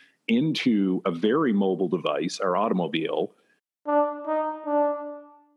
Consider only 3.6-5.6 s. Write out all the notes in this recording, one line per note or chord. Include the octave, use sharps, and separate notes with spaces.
D4
D#4
D4